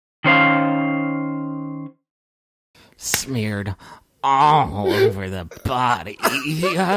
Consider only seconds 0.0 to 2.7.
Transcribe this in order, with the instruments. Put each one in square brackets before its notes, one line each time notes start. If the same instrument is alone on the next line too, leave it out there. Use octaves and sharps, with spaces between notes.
[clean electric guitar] D#3 C#4 C5 F5